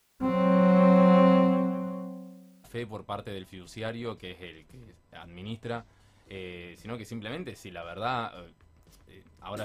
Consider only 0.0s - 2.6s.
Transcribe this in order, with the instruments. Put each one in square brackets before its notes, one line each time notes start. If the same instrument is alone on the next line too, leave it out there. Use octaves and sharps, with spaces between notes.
[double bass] F#3 C4